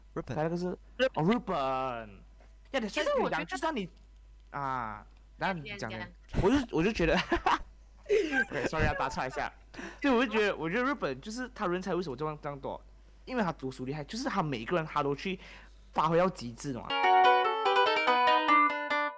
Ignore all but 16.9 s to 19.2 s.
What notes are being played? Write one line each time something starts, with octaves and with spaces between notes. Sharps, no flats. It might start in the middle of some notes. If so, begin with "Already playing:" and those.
Already playing: C#4 A#4
F#4
C#4 B4
A4
G4 B4
B4
D#4 A4
A#4
B3 B4
D#4
D4
D4
D4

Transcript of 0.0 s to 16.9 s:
日本才那个是哦日本。呀，你其实所以你讲，我觉得就算你啊，然后你讲我就我就觉得 对，sorry 要打岔一下，就我就觉得，我觉得日本就是他人才为什么这样这样多，因为他读书厉害，就是他每个人他都去发挥到极致嘛。